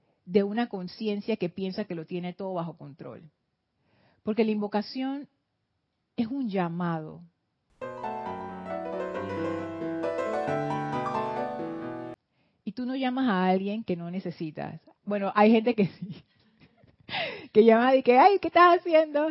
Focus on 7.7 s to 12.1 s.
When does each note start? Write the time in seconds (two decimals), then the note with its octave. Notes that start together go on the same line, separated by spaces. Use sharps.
7.81 B2 C5
7.97 B5
8.03 A3 F#5 A5
8.26 F#2 G5 B5
8.40 G5 B5
8.49 F#3
8.66 E5
8.70 E4 D5 F#5
8.85 B4
8.92 F#3 D5
9.00 C5
9.14 G2 C5
9.29 B4
9.37 E3
9.44 C5
9.59 E4
9.81 E3
10.03 E4 B4 D5
10.18 C5 E5
10.26 A3
10.33 D5 F#5
10.47 D3 E5 G5
10.70 A3 G5 B5
10.92 B2 G5 B5
11.06 D6
11.14 A3 A5 C6
11.36 B3 D5 F#5
11.59 E3
11.81 B2